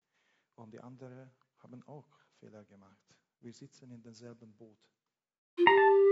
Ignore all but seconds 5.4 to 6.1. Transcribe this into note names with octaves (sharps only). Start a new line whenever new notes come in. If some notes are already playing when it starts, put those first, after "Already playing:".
F4
G4 A#5
A5